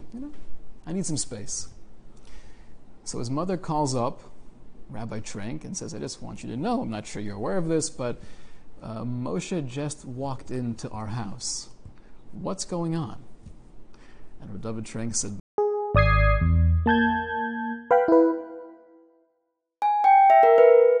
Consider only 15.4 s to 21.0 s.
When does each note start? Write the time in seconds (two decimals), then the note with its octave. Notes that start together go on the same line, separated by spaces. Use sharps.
15.58 G#4
15.95 G#1 D5 D#6 G#6 C7
16.41 E2
16.86 A#3 A5 G6 G#6
17.91 B4 F5 G5 B5
18.08 E4 B4
19.82 G#5
20.04 G5
20.30 E5
20.43 A#4
20.58 B4